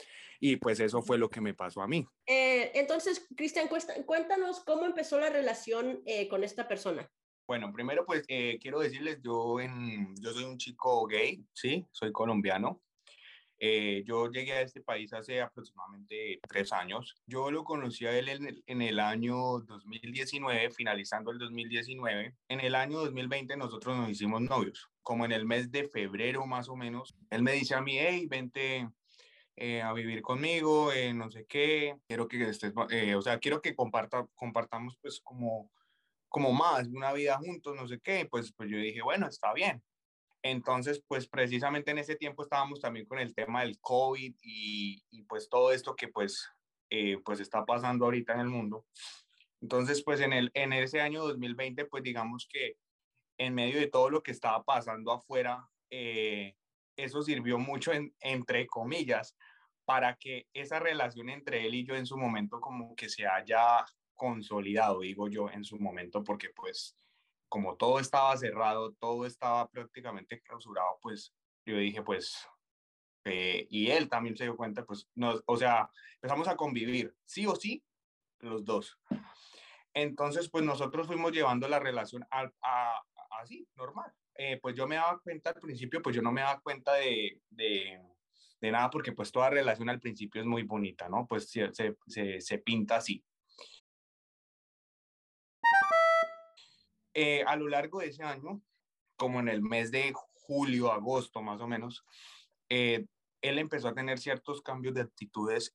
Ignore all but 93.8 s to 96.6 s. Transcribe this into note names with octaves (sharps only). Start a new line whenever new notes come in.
A#5
G5
D6
E5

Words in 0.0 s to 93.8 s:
Y pues eso fue lo que me pasó a mí. Eh, entonces, Cristian, cuéntanos cómo empezó la relación eh, con esta persona. Bueno, primero pues eh, quiero decirles, yo, en, yo soy un chico gay, sí, soy colombiano. Eh, yo llegué a este país hace aproximadamente tres años. Yo lo conocí a él en el, en el, año 2019, finalizando el 2019. En el año 2020 nosotros nos hicimos novios. Como en el mes de febrero más o menos, él me dice a mí, hey, vente eh, a vivir conmigo, eh, no sé qué, quiero que estés, o sea, quiero que comparta, compartamos pues como, como más, una vida juntos, no sé qué. Pues, pues yo dije, bueno, está bien. Entonces, pues precisamente en ese tiempo estábamos también con el tema del COVID y, pues todo esto que pues, eh, pues está pasando ahorita en el mundo. Entonces, pues en, el, en ese año 2020, pues digamos que en medio de todo lo que estaba pasando afuera, eh, eso sirvió mucho, entre comillas, para que esa relación entre él y yo en su momento como que se haya consolidado, digo yo, en su momento, porque pues como todo estaba cerrado, todo estaba prácticamente clausurado, pues yo dije, pues, eh, y él también se dio cuenta, pues, nos, o sea, empezamos a convivir, sí o sí, los dos. Entonces, pues nosotros fuimos llevando la relación a, a, así, normal. Eh, pues yo me daba cuenta al principio, pues yo no me daba cuenta de, de, de nada, porque pues toda relación al principio es muy bonita, ¿no? Pues se, se, se pinta así.